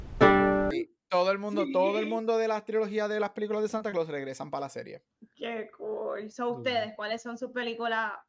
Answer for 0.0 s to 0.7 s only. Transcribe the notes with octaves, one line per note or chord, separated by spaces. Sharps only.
G3 D4 A4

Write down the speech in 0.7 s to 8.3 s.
Sí, todo el mundo, Sí. todo el mundo de las trilogías de las películas de Santa Claus regresan para la serie. Qué cool. So, ustedes, ¿cuáles son sus películas